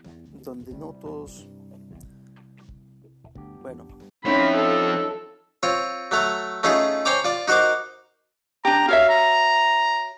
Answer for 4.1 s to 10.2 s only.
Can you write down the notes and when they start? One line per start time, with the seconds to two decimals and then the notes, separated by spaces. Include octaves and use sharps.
4.25 F3 C4 C#4 D#4 E4 B5
4.55 A4
5.63 C4 F4 C#5
6.11 F#3 A3 A#5
6.63 A3 C#4 D#4 F4 G#4
7.05 C5 C#5 G5 G#5 A#5 D6
7.24 F4 D5
7.48 D#4 F#4 A#4 C5 D6
8.65 D4 G4 A#5
8.88 F#4 C#5 E5 F5
9.09 A#5